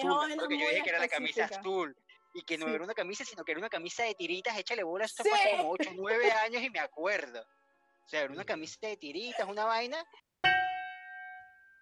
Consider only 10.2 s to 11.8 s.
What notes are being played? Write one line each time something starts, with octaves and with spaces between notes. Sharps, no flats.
F#5 G6 A#6 C#7 E7 F#7